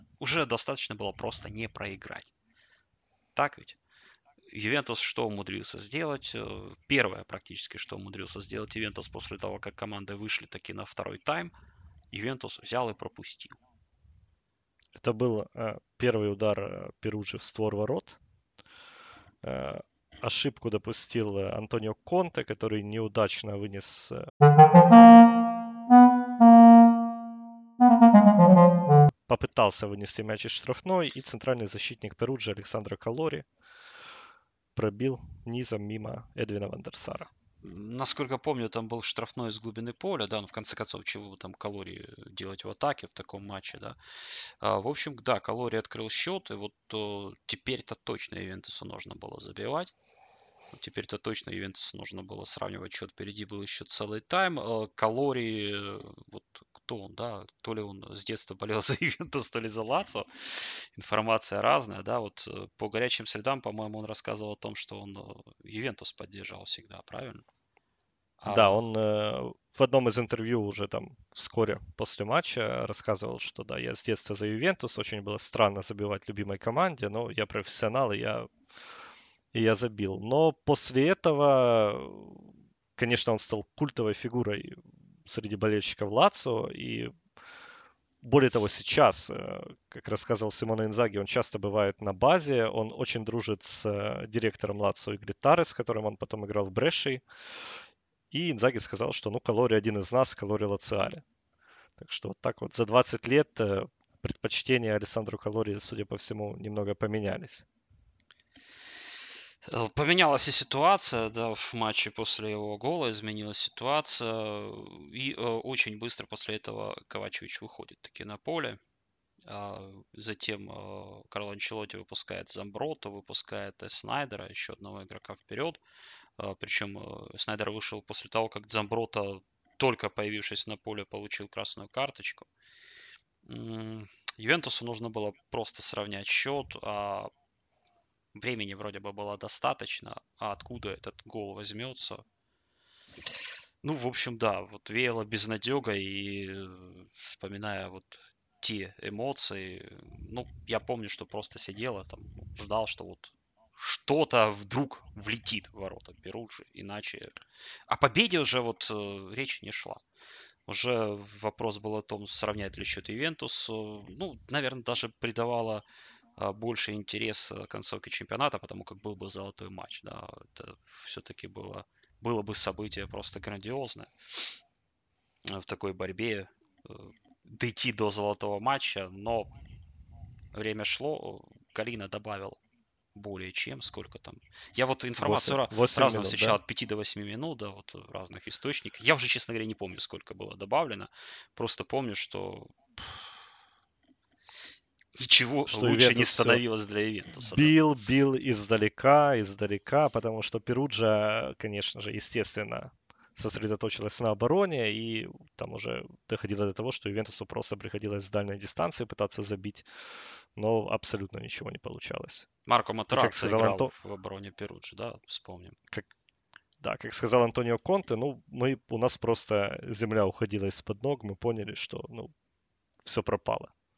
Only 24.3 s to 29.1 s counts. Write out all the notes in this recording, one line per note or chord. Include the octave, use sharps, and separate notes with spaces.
D3
D#3
F3
A#3
B3
A#3
B3
A#3
A#3
G#3
G#3
F3
F#3
F3
D3